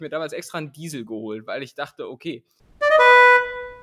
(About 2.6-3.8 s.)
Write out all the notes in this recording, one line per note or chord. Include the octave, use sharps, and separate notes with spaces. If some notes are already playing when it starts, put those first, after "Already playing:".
D5
D#5
B4